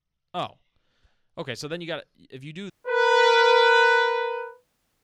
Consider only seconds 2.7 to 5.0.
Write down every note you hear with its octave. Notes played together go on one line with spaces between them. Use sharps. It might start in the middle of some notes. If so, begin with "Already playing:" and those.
A#4 B4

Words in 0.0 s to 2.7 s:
Oh, okay. So then you got if you do